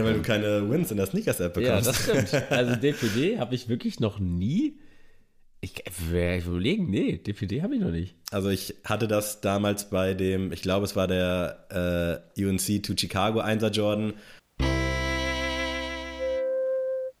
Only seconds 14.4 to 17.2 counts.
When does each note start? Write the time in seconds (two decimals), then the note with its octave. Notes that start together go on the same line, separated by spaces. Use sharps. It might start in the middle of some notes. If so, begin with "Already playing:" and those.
14.60 C2 C4 E4
16.20 C5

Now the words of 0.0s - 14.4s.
Ja, weil du keine Wins in der Sneakers-App bekommst. Ja, das stimmt. Also DPD habe ich wirklich noch nie ich, ich überlegen, nee, DPD habe ich noch nicht. Also ich hatte das damals bei dem, ich glaube es war der äh, UNC to Chicago 1er Jordan,